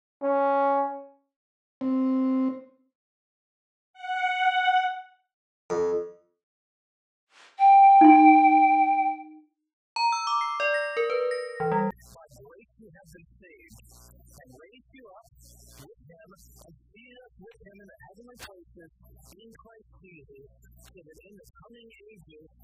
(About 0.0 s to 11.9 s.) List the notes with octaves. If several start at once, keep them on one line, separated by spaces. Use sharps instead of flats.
C#4
C4
F#5
F2
G5
D#4 C6
A#5
E6
D6
C7
D5
A#6
A#4
B4
A#6
E3
G3